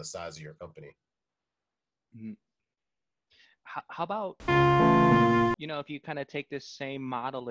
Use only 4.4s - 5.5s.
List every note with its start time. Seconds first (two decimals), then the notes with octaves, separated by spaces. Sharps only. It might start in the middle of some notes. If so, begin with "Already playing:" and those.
4.48 C#2 F4
4.79 C#3 E3 A3
5.10 A#2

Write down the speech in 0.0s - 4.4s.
the size of your company. Mm-hmm. How, how about